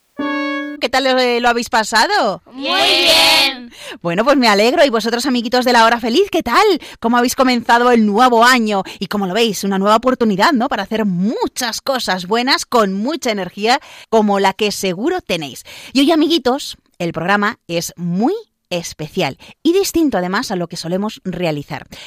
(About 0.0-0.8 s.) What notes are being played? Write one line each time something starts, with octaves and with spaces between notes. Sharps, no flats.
D4 C#5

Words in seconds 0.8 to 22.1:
¿Qué tal eh, lo habéis pasado? Muy bien. Bueno, pues me alegro. ¿Y vosotros, amiguitos de la hora feliz, qué tal? ¿Cómo habéis comenzado el nuevo año? Y como lo veis, una nueva oportunidad, ¿no? Para hacer muchas cosas buenas con mucha energía, como la que seguro tenéis. Y hoy, amiguitos, el programa es muy especial y distinto además a lo que solemos realizar.